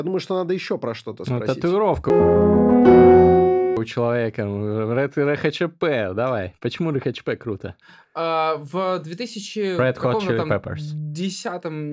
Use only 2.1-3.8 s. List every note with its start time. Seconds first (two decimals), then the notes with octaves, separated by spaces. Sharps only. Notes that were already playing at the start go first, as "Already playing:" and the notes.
Already playing: F3 G#4
2.19 F2
2.35 G#3
2.53 B3
2.69 B3
2.85 F2 F#4
3.03 F2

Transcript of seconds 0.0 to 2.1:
думаю, что надо еще про что-то Ну, спросить. татуировка